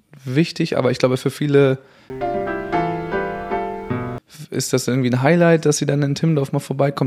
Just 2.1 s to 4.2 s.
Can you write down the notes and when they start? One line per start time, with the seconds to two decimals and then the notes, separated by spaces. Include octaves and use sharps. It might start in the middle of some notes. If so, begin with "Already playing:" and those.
Already playing: C3
2.21 D4 F4
2.34 G3
2.46 E4 G4
2.72 E3 F4 A4
3.12 G3 G4 B4
3.50 G3 F4 A4
3.90 B2